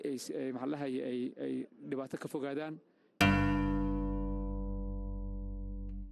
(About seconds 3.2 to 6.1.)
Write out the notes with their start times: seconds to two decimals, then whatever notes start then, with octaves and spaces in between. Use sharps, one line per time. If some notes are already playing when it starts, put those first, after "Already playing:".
3.21 F#1 G2 D#4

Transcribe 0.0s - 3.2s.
ay ay dhibaato ka fogaadaan